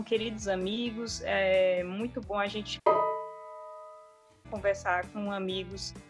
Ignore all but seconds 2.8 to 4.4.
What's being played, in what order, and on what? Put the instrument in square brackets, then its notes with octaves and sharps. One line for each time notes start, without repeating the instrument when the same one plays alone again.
[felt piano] A4 D#5 B5 D#6